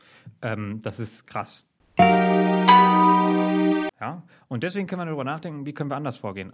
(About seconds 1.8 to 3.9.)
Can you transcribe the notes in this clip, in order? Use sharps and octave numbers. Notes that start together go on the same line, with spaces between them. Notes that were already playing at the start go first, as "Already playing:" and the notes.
F#3 D#4 G4 A#4 F5
B3 B5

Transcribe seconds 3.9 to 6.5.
Ja, und deswegen können wir darüber nachdenken, wie können wir anders vorgehen.